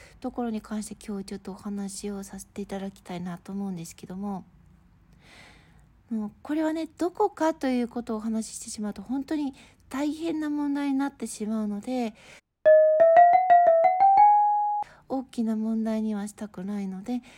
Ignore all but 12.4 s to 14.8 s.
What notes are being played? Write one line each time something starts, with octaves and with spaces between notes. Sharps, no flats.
D#5
E5
F5
F#5
F5
E5
F#5
G5
G#5